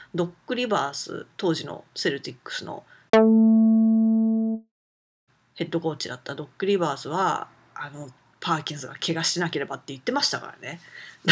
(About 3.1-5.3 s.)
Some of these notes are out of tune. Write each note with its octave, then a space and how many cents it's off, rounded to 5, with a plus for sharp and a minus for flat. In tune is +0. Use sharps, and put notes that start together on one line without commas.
A3 +20